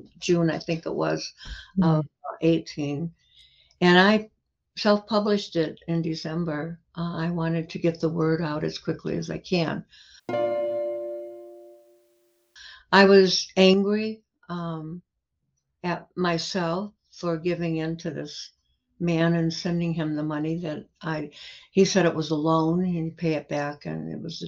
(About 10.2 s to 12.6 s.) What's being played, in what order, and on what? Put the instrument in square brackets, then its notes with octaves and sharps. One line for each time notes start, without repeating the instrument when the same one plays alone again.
[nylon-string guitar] F4 D5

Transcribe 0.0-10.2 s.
June, I think it was, mm-hmm. of 18, and I self-published it in December. Uh, I wanted to get the word out as quickly as I can.